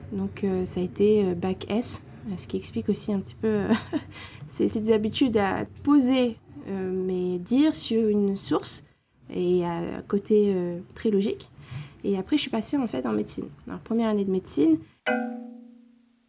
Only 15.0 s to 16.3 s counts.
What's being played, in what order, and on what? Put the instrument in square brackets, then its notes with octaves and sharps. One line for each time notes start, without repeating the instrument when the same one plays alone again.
[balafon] A#3 C4 B4 D#5 F#5